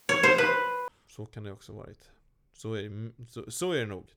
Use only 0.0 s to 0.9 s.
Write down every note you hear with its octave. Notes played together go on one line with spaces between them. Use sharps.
C#5
C5
B4